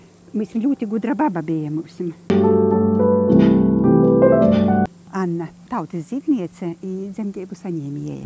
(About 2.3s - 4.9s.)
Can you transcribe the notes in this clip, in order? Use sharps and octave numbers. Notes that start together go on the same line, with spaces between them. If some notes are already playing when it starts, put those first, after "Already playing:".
Already playing: G2 F#3 A3 G4
A4
G2 F#3 A3 A4
B4
C2 C3 E3 A3
C2 C3 E3 A3 G4
B4
C5
E5
G2 F#3 A3 D5
F#5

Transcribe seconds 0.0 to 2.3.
mēs ļoti gudra baba bija mums.